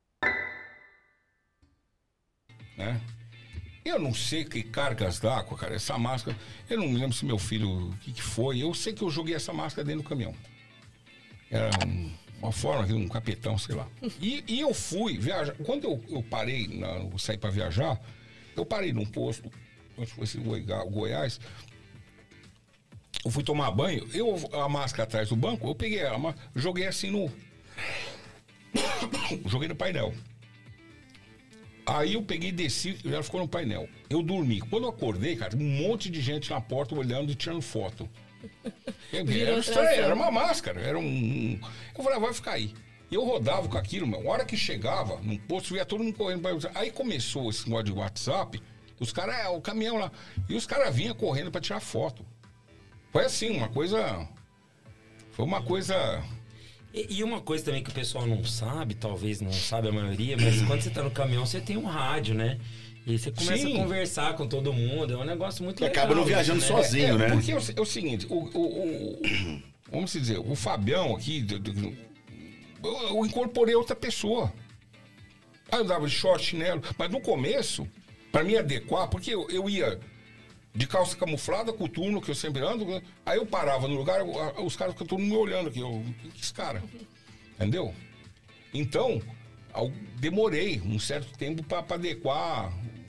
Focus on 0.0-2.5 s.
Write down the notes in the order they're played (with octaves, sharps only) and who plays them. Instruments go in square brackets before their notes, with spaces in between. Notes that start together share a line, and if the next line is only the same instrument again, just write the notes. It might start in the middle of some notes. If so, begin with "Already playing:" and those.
[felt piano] A6 B6